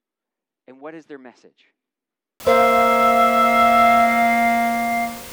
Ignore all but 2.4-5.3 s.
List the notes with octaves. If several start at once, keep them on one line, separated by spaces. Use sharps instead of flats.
A#3 A#4 C5 E5 F5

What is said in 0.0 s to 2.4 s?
And what is their message?